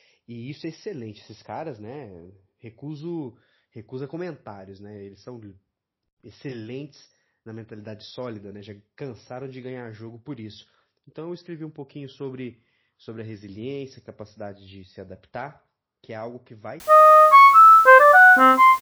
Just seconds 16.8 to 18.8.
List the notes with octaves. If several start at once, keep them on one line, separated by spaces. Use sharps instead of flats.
D#5
C#6
E6
C5
D5
F#5
C4
C6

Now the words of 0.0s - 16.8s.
e isso é excelente. Esses caras, né, recuso recusa comentários, né? Eles são excelentes na mentalidade sólida, né? Já cansaram de ganhar jogo por isso. Então eu escrevi um pouquinho sobre, sobre a resiliência, capacidade de se adaptar, que é algo que vai